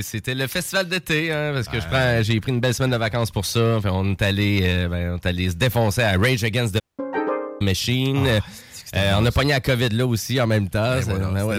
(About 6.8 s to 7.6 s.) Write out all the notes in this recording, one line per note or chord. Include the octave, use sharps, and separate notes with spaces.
C#4 C5
D#4 G#4 A4 G5 A#5
G#4 A#4 C5 D5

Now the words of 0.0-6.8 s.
C'était le festival d'été, hein, parce que je prends, j'ai pris une belle semaine de vacances pour ça. Fait, on est allé, euh, ben, on est allé se défoncer à Rage Against the